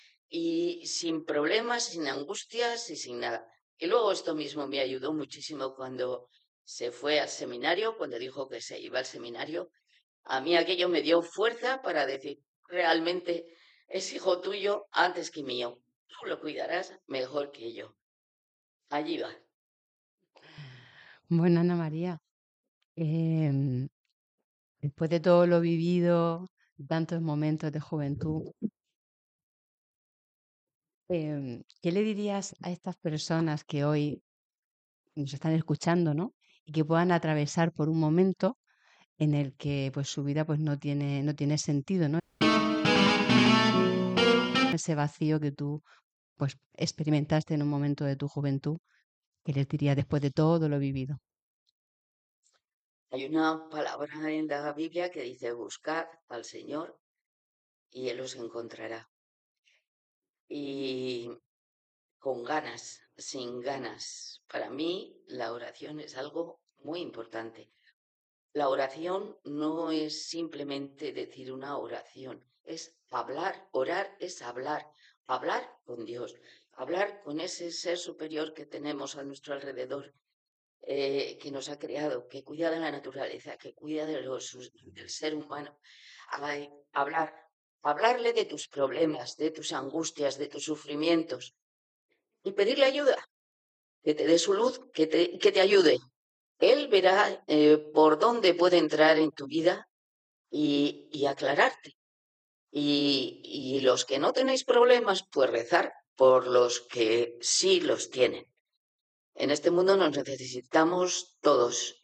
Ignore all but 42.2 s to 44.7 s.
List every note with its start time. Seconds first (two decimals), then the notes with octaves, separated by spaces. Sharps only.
42.42 A3 D#4
42.86 G#3 B3
42.96 G3
43.07 G#3
43.29 B2 A3
43.38 G#3
43.46 A3
43.74 F#3
44.17 A#3 B3
44.55 C4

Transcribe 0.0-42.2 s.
y sin problemas, sin angustias y sin nada. Y luego esto mismo me ayudó muchísimo cuando se fue al seminario, cuando dijo que se iba al seminario, a mí aquello me dio fuerza para decir, realmente es hijo tuyo antes que mío. Tú lo cuidarás mejor que yo. Allí va. Bueno, Ana María, em, después de todo lo vivido, tantos momentos de juventud, em, ¿qué le dirías a estas personas que hoy nos están escuchando, ¿no? Y que puedan atravesar por un momento en el que pues su vida pues no tiene, no tiene sentido, ¿no?